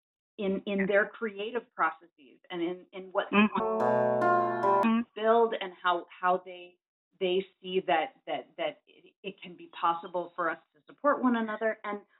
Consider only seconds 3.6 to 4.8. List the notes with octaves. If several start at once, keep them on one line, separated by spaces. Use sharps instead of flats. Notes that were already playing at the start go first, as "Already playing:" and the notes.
Already playing: F#3 A3
B2
F4
G3